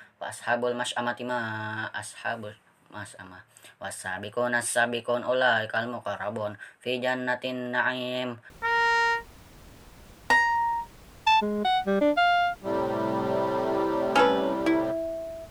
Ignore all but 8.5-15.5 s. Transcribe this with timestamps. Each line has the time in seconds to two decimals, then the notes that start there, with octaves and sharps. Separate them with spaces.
8.64 A#4
10.30 A#5
11.27 A5
11.42 G#3
11.65 F#5
11.87 G3
12.01 D4
12.17 F5
12.63 A2 C3 G3
14.16 C#4 A4 B4
14.66 E4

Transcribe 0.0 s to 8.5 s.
wa ashabul mas'amati ma ashabul mas'amah wasabiqun as-sabiqun ulaikal muqarrabun. Fi jannatin na'im